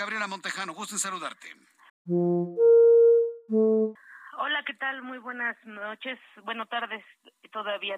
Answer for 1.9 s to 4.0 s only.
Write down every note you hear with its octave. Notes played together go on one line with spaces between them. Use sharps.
F3
A#4
A3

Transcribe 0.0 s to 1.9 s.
Gabriela Montejano, gusto en saludarte.